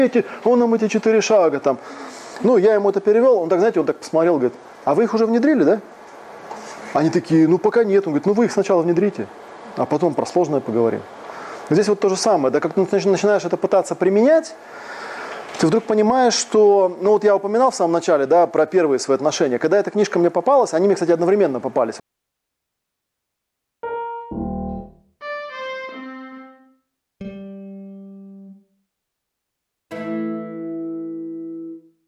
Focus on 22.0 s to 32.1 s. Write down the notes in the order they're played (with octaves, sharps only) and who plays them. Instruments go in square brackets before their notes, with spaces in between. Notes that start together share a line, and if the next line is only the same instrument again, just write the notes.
[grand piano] A#4
D#1
[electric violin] D5
C5
C4
[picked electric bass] G3
[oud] E3 A3 E4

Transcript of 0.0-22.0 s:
эти, он нам эти 4 шага там. Ну, я ему это перевел, он так, знаете, он так посмотрел, говорит, а вы их уже внедрили, да? Они такие, ну пока нет. Он говорит, ну вы их сначала внедрите, а потом про сложное поговорим. Здесь вот то же самое, да, как ты начинаешь это пытаться применять, ты вдруг понимаешь, что, ну вот я упоминал в самом начале, да, про первые свои отношения. Когда эта книжка мне попалась, они мне, кстати, одновременно попались.